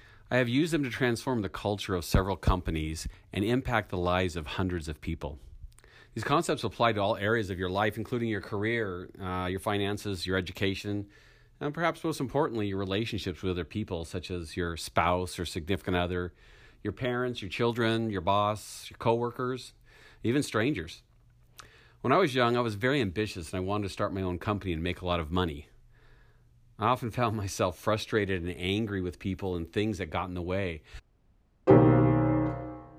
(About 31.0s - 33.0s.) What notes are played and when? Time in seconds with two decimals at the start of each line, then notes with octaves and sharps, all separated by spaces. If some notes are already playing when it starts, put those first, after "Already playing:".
31.67 B1 D#3 A#3 G4 C5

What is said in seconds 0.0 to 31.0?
I have used them to transform the culture of several companies and impact the lives of hundreds of people. These concepts apply to all areas of your life, including your career, uh, your finances, your education, and perhaps most importantly, your relationships with other people, such as your spouse or significant other, your parents, your children, your boss, your coworkers, even strangers. When I was young, I was very ambitious and I wanted to start my own company and make a lot of money. I often found myself frustrated and angry with people and things that got in the way.